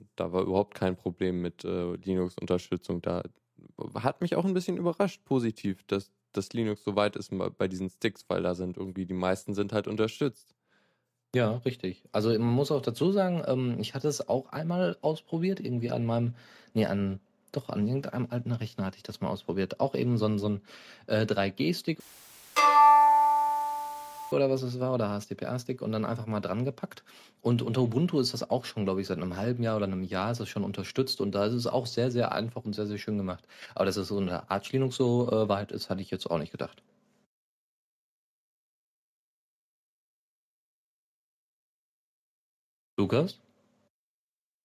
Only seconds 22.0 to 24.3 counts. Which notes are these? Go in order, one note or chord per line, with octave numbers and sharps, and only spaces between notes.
D4 D6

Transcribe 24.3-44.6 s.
oder was es war, oder HSDPA-Stick und dann einfach mal dran gepackt. Und unter Ubuntu ist das auch schon, glaube ich, seit einem halben Jahr oder einem Jahr ist es schon unterstützt und da ist es auch sehr, sehr einfach und sehr, sehr schön gemacht. Aber dass es so unter Arch Linux so äh, weit ist, hatte ich jetzt auch nicht gedacht. Lukas?